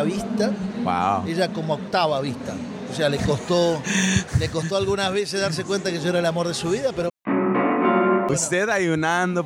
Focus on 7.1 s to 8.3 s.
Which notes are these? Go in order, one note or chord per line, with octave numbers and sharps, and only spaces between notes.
C2 A2 C#3 E3 F#3
A2 D3 B3 C#4 F4
A#2 F#3 G3 F4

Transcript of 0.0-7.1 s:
vista. Wow. Ella como octava vista. O sea, le costó, le costó algunas veces darse cuenta que yo era el amor de su vida, pero